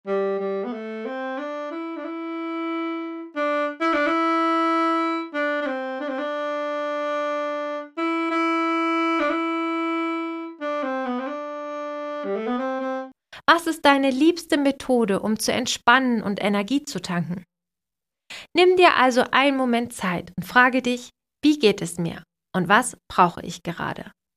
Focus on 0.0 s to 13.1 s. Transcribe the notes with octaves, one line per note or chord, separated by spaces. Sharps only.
G3
G3
B3
A3
C4
D4
E4
D4
E4
D4
E4
D4
E4
D4
D4
C4
D4
C4
D4
E4
E4
D4
E4
D4
C4
B3
C4
D4
G3
A3
B3
C4
C4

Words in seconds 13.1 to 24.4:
Was ist deine liebste Methode, um zu entspannen und Energie zu tanken? Nimm dir also einen Moment Zeit und frage dich, wie geht es mir und was brauche ich gerade?